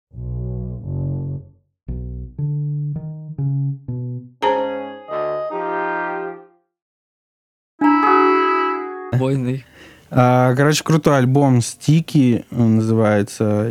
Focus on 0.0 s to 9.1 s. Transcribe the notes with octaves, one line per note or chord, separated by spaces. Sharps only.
B1
F#1
B1
D3
D#3
C#3
B2
G#2 C#4 G#4 C5 A5 A#5
D2 D3 D#5
F3 D#4 G4
D4 E4 A#5
F#4 G#4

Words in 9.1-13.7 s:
собойный. А, Короче, крутой альбом Sticky он называется.